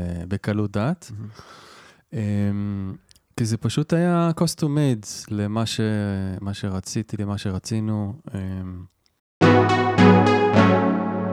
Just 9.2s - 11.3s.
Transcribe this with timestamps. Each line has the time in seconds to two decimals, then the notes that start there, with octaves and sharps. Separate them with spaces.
9.41 G#2 E3 B3 F#4
9.69 F#4
9.98 G#2 F#3 B3 G#4
10.26 G#4
10.53 G#2 F#3 A3 C#4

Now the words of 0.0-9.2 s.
בקלות דעת. אמ, כי זה פשוט היה cost to made למה ש, שרציתי, למה שרצינו. אמ,